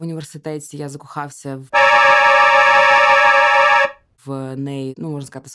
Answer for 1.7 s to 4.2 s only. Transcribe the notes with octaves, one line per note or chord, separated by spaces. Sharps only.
C#5 D5 G#5 A#5 D6 E6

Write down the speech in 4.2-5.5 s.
в неї, ну можна сказати, з